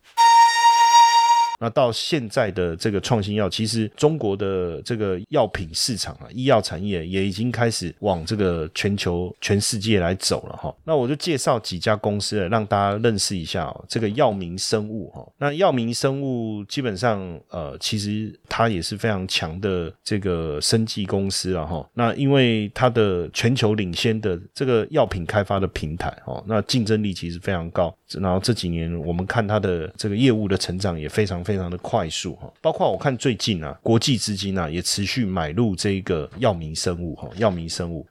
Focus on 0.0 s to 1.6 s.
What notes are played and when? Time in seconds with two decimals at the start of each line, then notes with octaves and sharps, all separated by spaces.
0.18 A#5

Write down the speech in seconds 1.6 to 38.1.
那到现在的这个创新药，其实中国的这个药品市场啊，医药产业也已经开始。往这个全球、全世界来走了哈，那我就介绍几家公司，让大家认识一下哦。这个药明生物哈，那药明生物基本上呃，其实它也是非常强的这个生技公司了哈。那因为它的全球领先的这个药品开发的平台哦，那竞争力其实非常高。然后这几年我们看它的这个业务的成长也非常非常的快速哈，包括我看最近啊，国际资金啊也持续买入这个药明生物哈，药明生物。